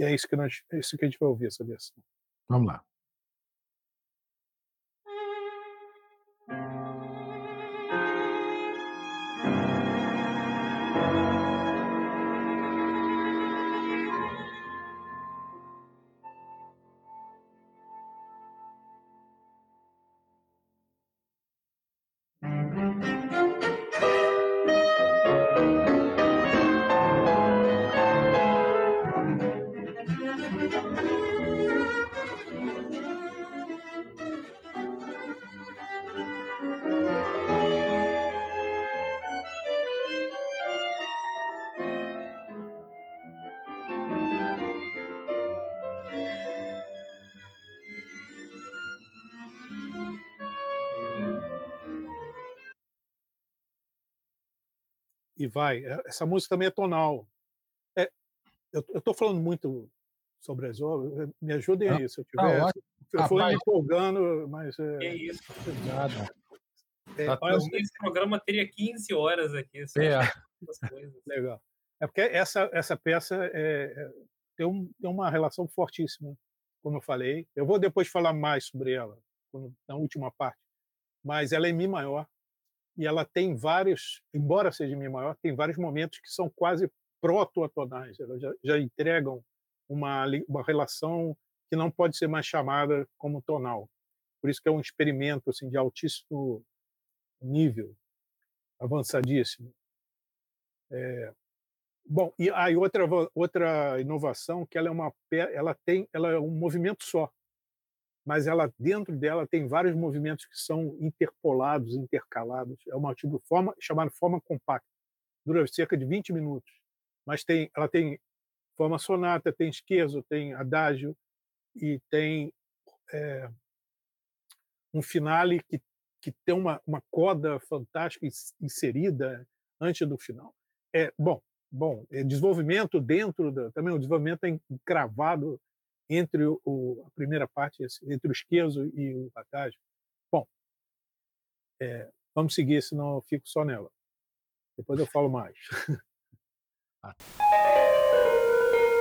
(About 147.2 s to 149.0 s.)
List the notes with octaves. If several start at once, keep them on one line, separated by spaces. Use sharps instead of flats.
G#5
D#5
D5
C5
C5
B4
A#4
B4
B4
A#4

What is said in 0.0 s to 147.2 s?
é isso que nós, é isso que a gente vai ouvir essa versão. Vamos lá. E vai. Essa música também é tonal. É, eu estou falando muito sobre as obras, me ajudem aí, se eu tiver. Tá eu fui me empolgando, mas. É, é isso. Nada. É, tá esse programa teria 15 horas aqui. É. Legal. É porque essa, essa peça é, é, tem, um, tem uma relação fortíssima, como eu falei. Eu vou depois falar mais sobre ela, na última parte. Mas ela é Mi maior, e ela tem vários, embora seja Mi maior, tem vários momentos que são quase proto-atonais, elas já, já entregam uma, uma relação que não pode ser mais chamada como tonal. Por isso que é um experimento assim de altíssimo nível, avançadíssimo. É, Bom, e aí outra outra inovação que ela é uma ela tem ela é um movimento só, mas ela dentro dela tem vários movimentos que são interpolados, intercalados. É uma tipo forma chamada forma compacta. Dura cerca de 20 minutos, mas tem ela tem forma sonata, tem esquerdo, tem adágio e tem é, um finale que que tem uma, uma coda fantástica inserida antes do final. É bom, bom, é desenvolvimento dentro da, também o desenvolvimento é encravado entre o, o, a primeira parte, entre o esquerdo e o atágio. Bom, é, vamos seguir, senão eu fico só nela. Depois eu falo mais. A